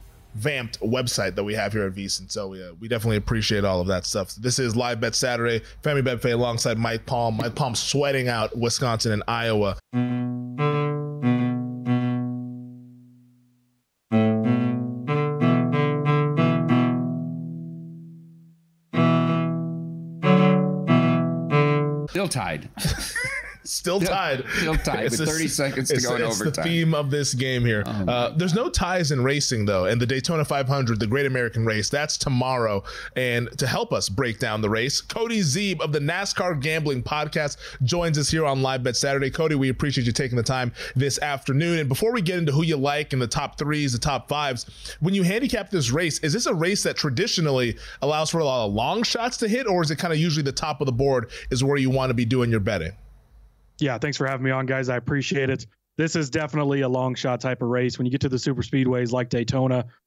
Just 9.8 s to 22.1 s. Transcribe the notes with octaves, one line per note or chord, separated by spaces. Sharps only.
B2
D3
B2
B2
A2
B2
D3
B2 E3
D3
D3
B2 E3
B2 E3
B2 E3
D3 F#3
B2 E3
D3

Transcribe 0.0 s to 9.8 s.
vamped website that we have here at VSiN. So we, uh, we definitely appreciate all of that stuff. This is Live Bet Saturday. Femi Bebefe alongside Mike Palm. Mike Palm sweating out Wisconsin and Iowa.